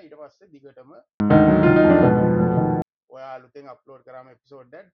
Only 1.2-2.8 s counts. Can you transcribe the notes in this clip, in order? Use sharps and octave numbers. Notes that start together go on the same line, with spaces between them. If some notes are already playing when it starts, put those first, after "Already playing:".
Already playing: G#2
D2 D#3 D#4
F#3
D#3 F4
D#4
F2
D4
G#2 B2 B3
F3
F1
D#3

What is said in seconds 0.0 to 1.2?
ඉට පස්සේ දිගටම